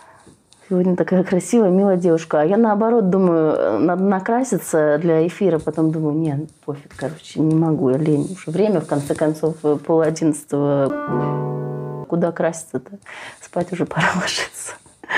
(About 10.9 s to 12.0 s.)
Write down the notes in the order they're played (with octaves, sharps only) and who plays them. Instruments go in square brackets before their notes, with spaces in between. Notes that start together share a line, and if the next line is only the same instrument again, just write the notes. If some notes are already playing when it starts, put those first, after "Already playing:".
Already playing: [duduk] D4
[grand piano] D3 G#3 B3 F#4